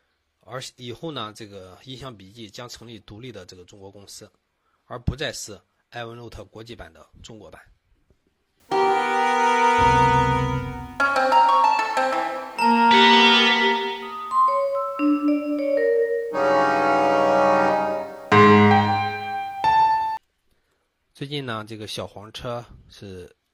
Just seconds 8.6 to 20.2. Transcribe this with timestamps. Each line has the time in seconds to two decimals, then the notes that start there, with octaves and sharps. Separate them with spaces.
8.71 B3 G4 A#4
9.78 F#1 C#2 C3
11.00 C#4
11.16 C4
11.32 A#5
11.49 C#6
11.64 A5
11.79 A4
11.97 C4
12.12 E3
12.59 A#3 A#4 A5 A#5
12.92 G4 B4 F#5
14.02 D#6
14.31 C6
14.48 C#5
14.75 E6
14.99 D4
15.28 D5
15.59 C#5
15.77 A#4
16.33 G2 C#3 F#3 G3 C#4 D#4
18.32 G#2
18.71 G5
19.64 A5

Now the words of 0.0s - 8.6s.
而以后呢，这个印象笔记将成立独立的这个中国公司，而不再是 Evernote 国际版的中国版。